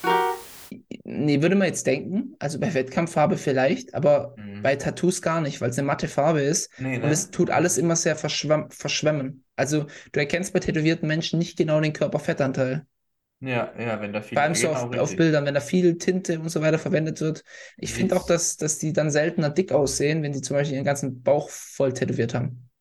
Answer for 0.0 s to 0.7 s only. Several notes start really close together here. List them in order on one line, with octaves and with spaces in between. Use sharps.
F#4 A#4 G4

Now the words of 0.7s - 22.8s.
Nee, würde man jetzt denken. Also bei Wettkampffarbe vielleicht, aber Mhm. bei Tattoos gar nicht, weil es eine matte Farbe ist. Nee, Und ne? es tut alles immer sehr verschwemmen. Also du erkennst bei tätowierten Menschen nicht genau den Körperfettanteil. Ja, ja, wenn da viel Vor allem so auf, auf. Bildern, wenn da viel Tinte und so weiter verwendet wird. Ich finde auch, dass, dass die dann seltener dick aussehen, wenn die zum Beispiel ihren ganzen Bauch voll tätowiert haben.